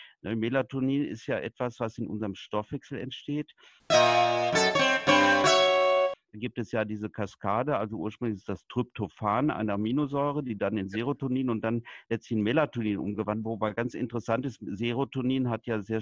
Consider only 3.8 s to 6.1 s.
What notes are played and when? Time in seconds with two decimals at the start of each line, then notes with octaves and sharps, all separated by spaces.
3.90 A#2 D#5 E5
4.52 F#2 A4
4.75 C4 C#5
5.07 G2 C4 C#5
5.44 F#4 C#5 E5